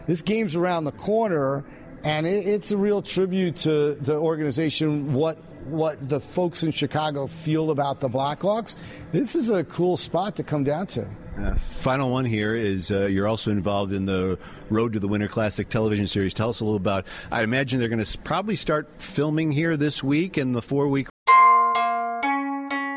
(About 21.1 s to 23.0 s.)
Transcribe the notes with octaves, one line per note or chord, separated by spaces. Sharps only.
A#3 C6
A#3
C#4
C#4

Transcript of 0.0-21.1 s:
This game's around the corner, and it, it's a real tribute to the organization. What what the folks in Chicago feel about the Blackhawks. This is a cool spot to come down to. Final one here is uh, you're also involved in the Road to the Winter Classic television series. Tell us a little about. I imagine they're going to probably start filming here this week in the four week